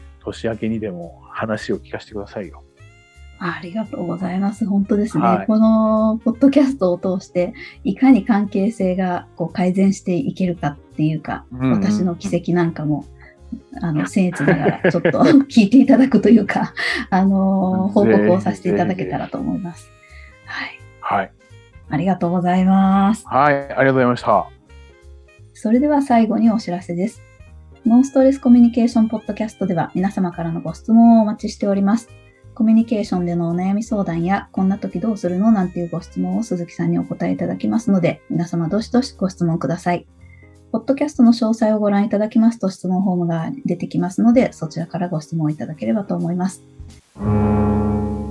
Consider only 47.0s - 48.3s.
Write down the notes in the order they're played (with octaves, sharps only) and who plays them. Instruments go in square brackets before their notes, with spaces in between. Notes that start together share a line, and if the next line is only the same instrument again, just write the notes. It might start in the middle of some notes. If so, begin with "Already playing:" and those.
[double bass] D2 G#2